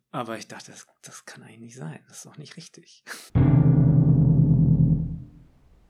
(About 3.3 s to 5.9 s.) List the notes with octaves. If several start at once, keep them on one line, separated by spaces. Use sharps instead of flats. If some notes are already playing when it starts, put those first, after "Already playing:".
E1 C3 D#3 D4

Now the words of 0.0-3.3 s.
Aber ich dachte, das, das kann eigentlich nicht sein. Das ist doch nicht richtig.